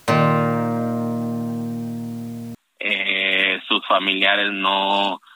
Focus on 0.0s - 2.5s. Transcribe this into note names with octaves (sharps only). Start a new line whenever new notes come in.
A#2 D#3